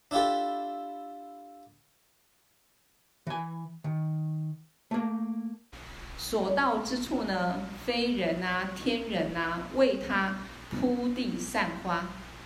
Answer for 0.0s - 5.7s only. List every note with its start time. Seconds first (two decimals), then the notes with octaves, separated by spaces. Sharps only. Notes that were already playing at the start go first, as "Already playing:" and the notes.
0.11 D4 E4 F4 G4 A4
3.27 E3 G#5
3.84 D#3
4.91 A3 A#3